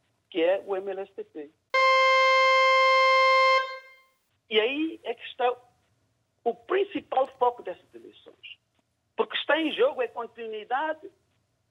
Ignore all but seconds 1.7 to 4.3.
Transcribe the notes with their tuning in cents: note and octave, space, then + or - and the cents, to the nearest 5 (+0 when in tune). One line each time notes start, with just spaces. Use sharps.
C5 +10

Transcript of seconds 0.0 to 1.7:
que é o MLSTP.